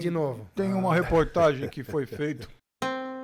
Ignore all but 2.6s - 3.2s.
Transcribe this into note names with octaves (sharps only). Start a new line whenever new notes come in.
C4